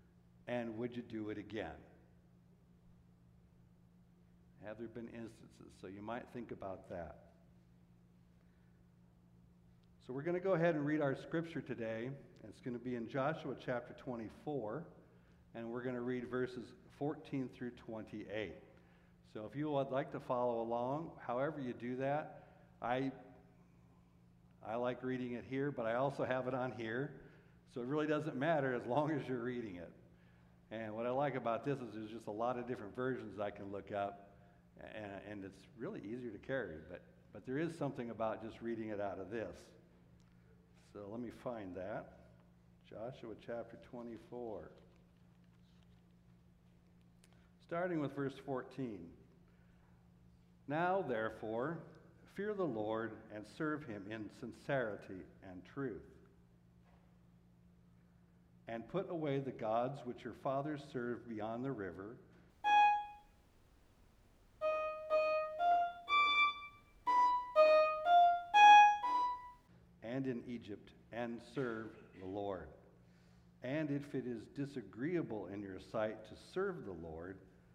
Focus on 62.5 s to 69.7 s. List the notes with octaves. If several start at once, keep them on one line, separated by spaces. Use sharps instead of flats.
G#5
D#5
D#5
F5
D6
B5
D#5
F5
G#5
B5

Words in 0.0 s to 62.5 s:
and would you do it again? Have there been instances? So you might think about that. So we're going to go ahead and read our scripture today. It's going to be in Joshua chapter 24, and we're going to read verses 14 through 28. So if you would like to follow along, however you do that, I I like reading it here, but I also have it on here. So it really doesn't matter as long as you're reading it. And what I like about this is there's just a lot of different versions I can look up, and, and it's really easier to carry. But, but there is something about just reading it out of this. So let me find that. Joshua chapter 24. Starting with verse 14. Now, therefore, fear the Lord and serve him in sincerity and truth. And put away the gods which your fathers served beyond the river